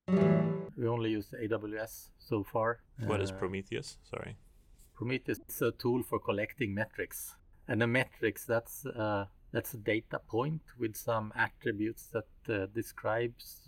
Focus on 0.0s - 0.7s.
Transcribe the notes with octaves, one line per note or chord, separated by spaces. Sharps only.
A2 E3 F#3 G3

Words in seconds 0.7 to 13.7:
We only use AWS so far. What is Uh, Prometheus? Sorry. Prometheus is a tool for collecting metrics, and the metrics that's uh, that's a data point with some attributes that uh, describes